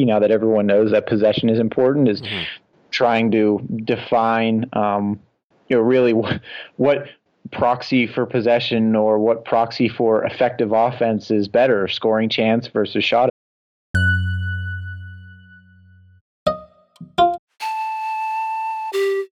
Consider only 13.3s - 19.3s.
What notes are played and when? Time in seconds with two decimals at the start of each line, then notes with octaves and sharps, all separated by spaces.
13.94 F#2 F#6
16.47 D#5
17.18 F4
17.61 A5
18.93 G4